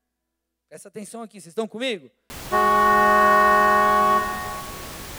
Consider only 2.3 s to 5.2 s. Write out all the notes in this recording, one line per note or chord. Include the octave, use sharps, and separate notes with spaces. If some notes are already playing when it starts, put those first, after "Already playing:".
G#3 F#4